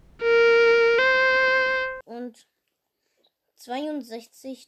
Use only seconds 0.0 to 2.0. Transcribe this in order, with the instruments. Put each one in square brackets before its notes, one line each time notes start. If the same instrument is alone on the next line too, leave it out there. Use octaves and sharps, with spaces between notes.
[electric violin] A#4
C5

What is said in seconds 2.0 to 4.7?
und 62